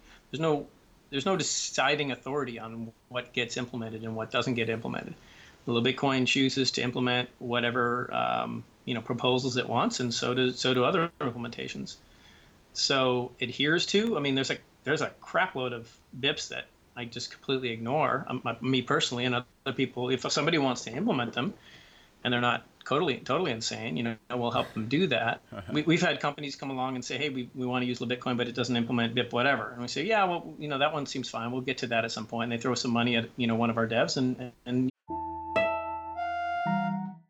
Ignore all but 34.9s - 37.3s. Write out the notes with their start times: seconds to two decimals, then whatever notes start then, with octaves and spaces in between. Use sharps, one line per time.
35.09 E2 E4 A5
35.56 E5
36.17 F5 F#5
36.66 E3 G3 A#5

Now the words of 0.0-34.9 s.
there's no, there's no deciding authority on what gets implemented and what doesn't get implemented. The Bitcoin chooses to implement whatever um, you know proposals it wants, and so do so do other implementations. So adheres to. I mean, there's a there's a crap load of BIPs that I just completely ignore. Um, me personally, and other people. If somebody wants to implement them, and they're not totally totally insane, you know, we'll help them do that. We, we've had companies come along and say, hey, we, we want to use Bitcoin, but it doesn't implement BIP whatever, and we say, yeah, well, you know, that one seems fine. We'll get to that at some point. And they throw some money at you know one of our devs, and and, and